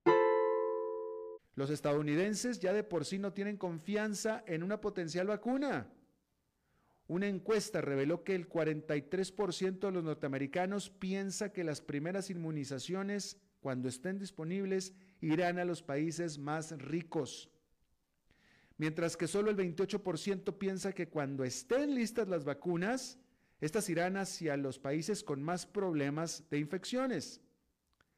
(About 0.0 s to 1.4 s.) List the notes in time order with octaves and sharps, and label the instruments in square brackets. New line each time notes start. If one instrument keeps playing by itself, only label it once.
[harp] F4 A4 C5 B5